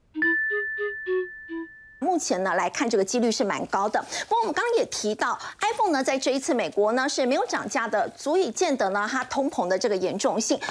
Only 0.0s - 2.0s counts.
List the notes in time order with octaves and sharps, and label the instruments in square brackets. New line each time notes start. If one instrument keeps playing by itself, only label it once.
[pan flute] D#4
[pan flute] E4 [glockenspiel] A6
[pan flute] G#4
G#4
F#4
E4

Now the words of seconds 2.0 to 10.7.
目前呢来看，这个几率是蛮高的。不过我们刚刚也提到，iPhone 呢在这一次美国呢是没有涨价的，足以见得呢它通膨的这个严重性。